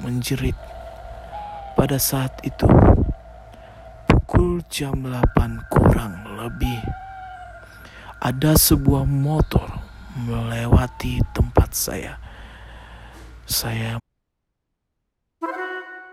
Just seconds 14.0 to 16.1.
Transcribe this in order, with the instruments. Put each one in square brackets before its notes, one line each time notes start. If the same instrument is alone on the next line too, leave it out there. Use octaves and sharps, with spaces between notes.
[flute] E4
C5
F#5
F#4